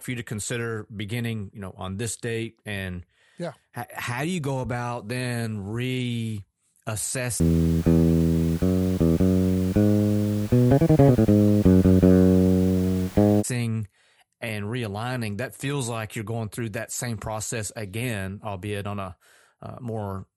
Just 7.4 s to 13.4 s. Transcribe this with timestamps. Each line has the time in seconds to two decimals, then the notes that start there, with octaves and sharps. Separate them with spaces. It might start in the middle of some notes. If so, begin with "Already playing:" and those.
Already playing: E2
7.86 E2
8.62 F#2
9.00 E2
9.20 F#2
9.76 G#2
10.52 B2
10.71 C#3
10.81 E3
10.89 D#3
10.99 C#3
11.08 B2
11.18 A2
11.28 G#2
11.65 F#2
11.85 F#2
12.03 F#2
13.17 G#2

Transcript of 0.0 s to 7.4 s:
for you to consider beginning, you know, on this date. And yeah, h- how do you go about then reassessing